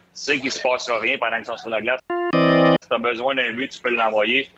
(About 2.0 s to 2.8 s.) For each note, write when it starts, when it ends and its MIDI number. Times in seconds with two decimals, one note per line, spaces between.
2.10 2.30 65
2.33 2.76 52
2.33 2.76 60
2.33 2.76 74
2.33 2.76 75